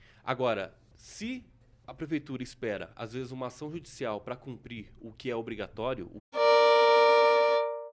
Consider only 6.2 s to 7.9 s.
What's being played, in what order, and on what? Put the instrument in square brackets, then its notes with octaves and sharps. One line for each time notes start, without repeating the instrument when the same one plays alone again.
[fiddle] A#4 D5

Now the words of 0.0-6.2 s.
Agora, se a prefeitura espera, às vezes, uma ação judicial para cumprir o que é obrigatório, o